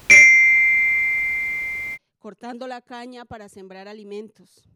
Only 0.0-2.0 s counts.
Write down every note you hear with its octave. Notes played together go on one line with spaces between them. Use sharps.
C7 D7